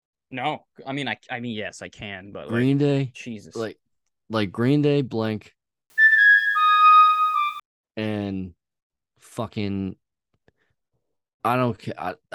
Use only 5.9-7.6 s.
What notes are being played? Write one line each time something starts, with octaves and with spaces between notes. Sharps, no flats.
A6
A6
G#6
D#6
D6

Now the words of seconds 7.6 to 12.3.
and fucking. I don't care. I,